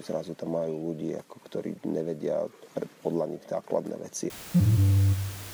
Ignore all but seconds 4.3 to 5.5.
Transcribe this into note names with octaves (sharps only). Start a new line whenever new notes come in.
F3
G2
G#2
A2
G2